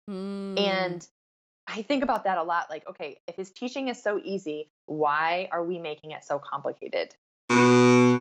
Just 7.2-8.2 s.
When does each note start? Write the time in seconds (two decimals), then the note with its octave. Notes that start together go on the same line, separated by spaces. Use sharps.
7.50 B2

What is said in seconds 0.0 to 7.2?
Mm. And I think about that a lot. Like, okay, if his teaching is so easy, why are we making it so complicated?